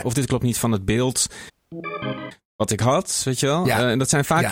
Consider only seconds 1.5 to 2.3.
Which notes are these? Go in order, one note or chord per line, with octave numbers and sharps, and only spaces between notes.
E3
G#4 D5 D6
C3 G#3 D#4 C5 G#5 G6
D#4 B5